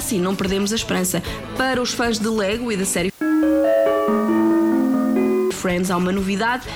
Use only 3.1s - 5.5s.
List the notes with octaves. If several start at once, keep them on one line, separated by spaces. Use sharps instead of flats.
D#4
C#5
E5
G#4
A3
E4
A3
C4
A3
F#4